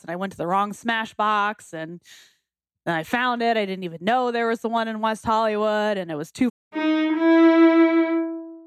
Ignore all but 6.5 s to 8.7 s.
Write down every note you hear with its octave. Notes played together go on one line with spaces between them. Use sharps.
D#4
E4